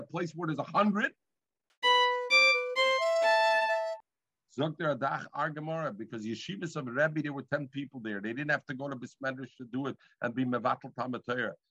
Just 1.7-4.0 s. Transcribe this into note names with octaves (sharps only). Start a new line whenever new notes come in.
B4 B5
C5 D6
B4
C5 C6
E5
A5
E5